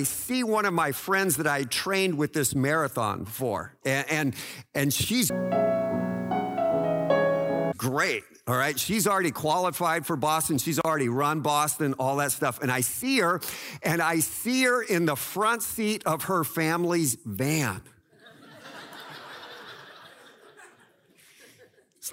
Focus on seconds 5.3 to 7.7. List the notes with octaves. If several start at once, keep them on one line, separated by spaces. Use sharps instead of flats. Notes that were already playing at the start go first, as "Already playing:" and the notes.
Already playing: C#2 B2 F#3 C#5
C#2 E5
B2 F#3
C#2 F#5
E5
C#3 E3
D#5
C#2 C#5
C#3 E3